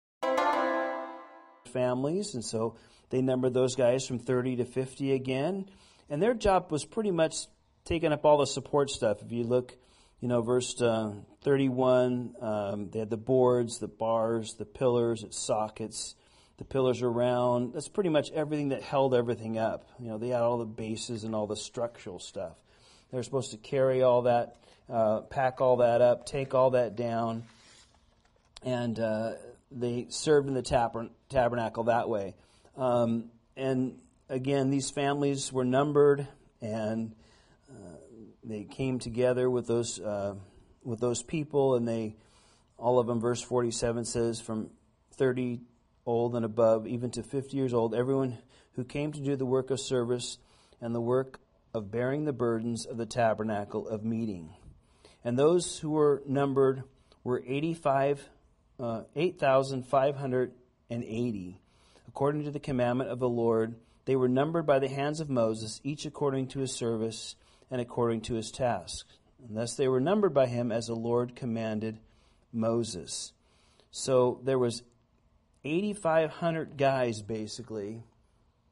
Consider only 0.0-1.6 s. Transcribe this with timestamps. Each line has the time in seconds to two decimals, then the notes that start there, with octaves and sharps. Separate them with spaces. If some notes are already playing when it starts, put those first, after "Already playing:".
0.23 C4 E4
0.37 D4 F4
0.53 C4 E4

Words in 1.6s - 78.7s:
families. And so they numbered those guys from 30 to 50 again. And their job was pretty much taking up all the support stuff. If you look you know, verse uh, 31, um, they had the boards, the bars, the pillars, its sockets, the pillars around. That's pretty much everything that held everything up. You know, they had all the bases and all the structural stuff. They were supposed to carry all that, uh, pack all that up, take all that down, and uh, they served in the tabern- tabernacle that way. Um, and again, these families were numbered, and uh, they came together with those uh, with those people, and they all of them. Verse forty seven says, from thirty old and above, even to fifty years old, everyone who came to do the work of service and the work of bearing the burdens of the tabernacle of meeting, and those who were numbered were eighty five. Uh, 8,580. According to the commandment of the Lord, they were numbered by the hands of Moses, each according to his service and according to his task. And thus they were numbered by him as the Lord commanded Moses. So there was 8,500 guys basically